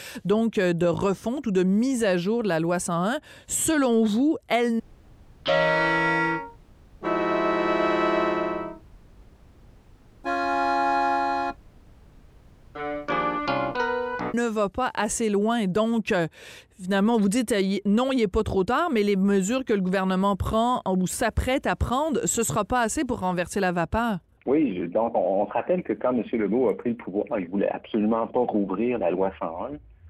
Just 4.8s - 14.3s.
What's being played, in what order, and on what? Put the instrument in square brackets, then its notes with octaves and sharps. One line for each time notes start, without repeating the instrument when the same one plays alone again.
[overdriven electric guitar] E3 [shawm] C#4 [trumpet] A#4 [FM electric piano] C#5 D#5 F5
[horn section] F3 G#3 D#4 E4 F#4 E5
[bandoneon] C#4 F4 G#5
[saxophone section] D3
[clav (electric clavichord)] D#2 F3 G#4 [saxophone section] D4
[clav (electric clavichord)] C2 C#4 [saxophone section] D4 F4
[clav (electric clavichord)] B3 A#4 [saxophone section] B4
[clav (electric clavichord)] B1 [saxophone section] G2 B2 D3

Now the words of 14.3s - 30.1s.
ne va pas assez loin. Donc, finalement, vous dites non, il n'est pas trop tard, mais les mesures que le gouvernement prend ou s'apprête à prendre, ce sera pas assez pour renverser la vapeur. Oui, donc on, on se rappelle que quand M. Legault a pris le pouvoir, il voulait absolument pas rouvrir la loi 101.